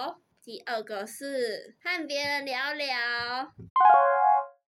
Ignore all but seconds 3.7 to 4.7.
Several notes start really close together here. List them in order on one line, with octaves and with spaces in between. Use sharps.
C6 F#5 G#5 F5 C#5